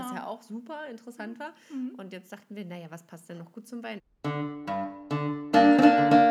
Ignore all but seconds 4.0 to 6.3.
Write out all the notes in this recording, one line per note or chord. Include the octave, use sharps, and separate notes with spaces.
D3
G2
D3
G2 A#3 D4
C4
A#3 D4
D3
A#3 D4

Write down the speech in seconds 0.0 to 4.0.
was ja auch super interessant war. Und jetzt dachten wir, naja, was passt denn noch gut zum Wein?